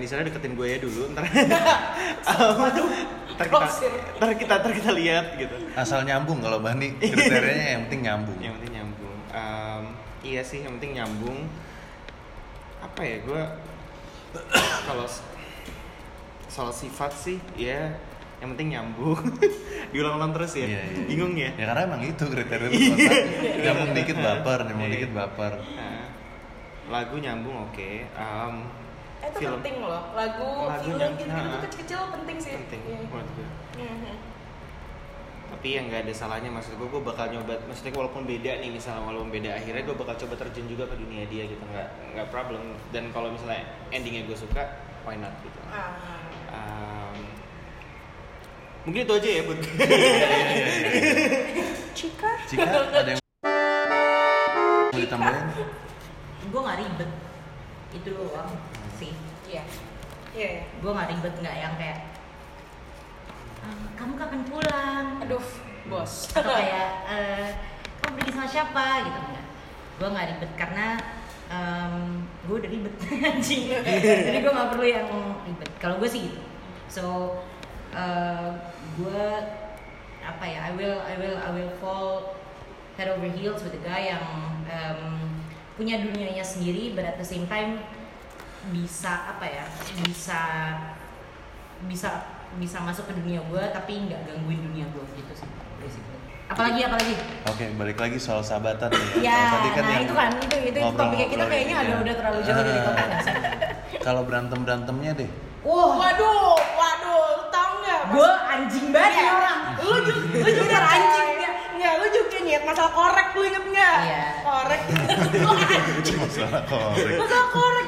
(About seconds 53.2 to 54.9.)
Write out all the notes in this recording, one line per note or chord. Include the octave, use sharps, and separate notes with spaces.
D4 G4 D5 E5
A4 D5 F#5 A#5
F4 G#4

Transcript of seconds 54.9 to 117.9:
mau ditambahin? gue nggak ribet. Itu doang sih. Iya. Iya. Iya. gue nggak ribet nggak yang kayak "Ah, kamu kapan pulang? Aduh bos. Atau kayak eh, kamu pergi sama siapa? Gitu enggak gue nggak ribet karena gue udah ribet. Anjing. Jadi gue nggak perlu yang ribet. Kalau gue sih gitu. So gue apa ya I will I will I will fall head over heels with a guy yang em, punya dunianya sendiri but at the same time bisa apa ya bisa bisa bisa masuk ke dunia gue tapi nggak gangguin dunia gue gitu sih basically. apalagi apalagi? Oke, balik lagi soal sahabatan ya Kalau tadi nah yang itu kan itu itu topiknya kita kayaknya ada ya. udah terlalu jauh dari topik nggak sih? Kalau berantem berantemnya deh. wah. Waduh waduh tau nggak gue anjing banget ya orang lu juga lu juga anjing nggak nggak lu juga nyet masalah korek lu inget nggak? Iya. korek. Lu anjing Masalah korek. masalah korek